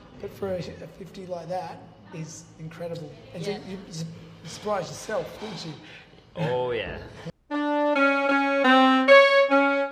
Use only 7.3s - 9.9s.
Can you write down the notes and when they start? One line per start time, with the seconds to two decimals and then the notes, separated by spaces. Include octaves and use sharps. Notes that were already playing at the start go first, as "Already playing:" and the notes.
7.52 D4
7.95 C#4
8.28 C#4
8.65 C4
9.08 C#5
9.50 C#4